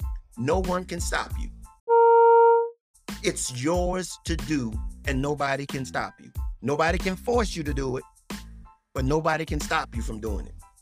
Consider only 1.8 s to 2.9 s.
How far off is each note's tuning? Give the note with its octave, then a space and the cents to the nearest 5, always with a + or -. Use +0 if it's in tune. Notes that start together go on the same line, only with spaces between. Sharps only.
A#4 -10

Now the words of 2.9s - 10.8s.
It's yours to do, and nobody can stop you. Nobody can force you to do it, but nobody can stop you from doing it.